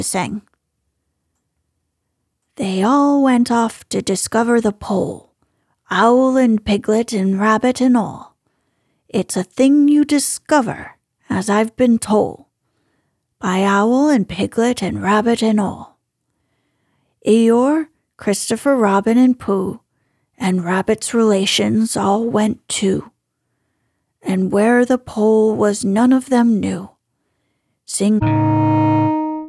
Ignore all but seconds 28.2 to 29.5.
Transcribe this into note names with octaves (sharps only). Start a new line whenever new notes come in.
A2 C#3 D#4